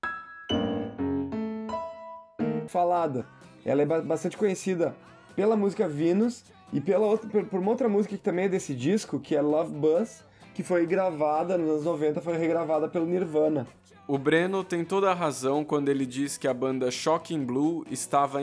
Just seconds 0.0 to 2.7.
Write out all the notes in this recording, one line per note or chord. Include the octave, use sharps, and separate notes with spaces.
E6 G#6
A1 G2 A#3 F#7
F#2 C#3
A3
E5 B5
D#3 A3 A#3